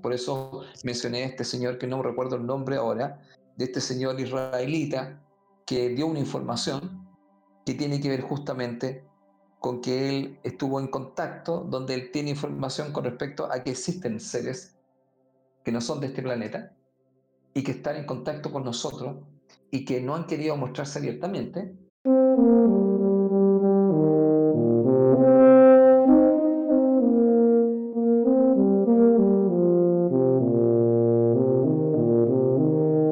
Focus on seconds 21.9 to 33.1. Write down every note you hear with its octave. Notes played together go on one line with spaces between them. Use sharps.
C4
A#3
G3
G3
G3
G3
D#3
A#2
C3
C4
D#4
D#4
C4
A#3
A#3
C4
G3
A#3
G3
F3
C3
A#2
C3
D#3
A#2
C3
D#3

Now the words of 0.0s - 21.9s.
Por eso mencioné a este señor que no recuerdo el nombre ahora, de este señor israelita que dio una información que tiene que ver justamente con que él estuvo en contacto, donde él tiene información con respecto a que existen seres que no son de este planeta y que están en contacto con nosotros y que no han querido mostrarse abiertamente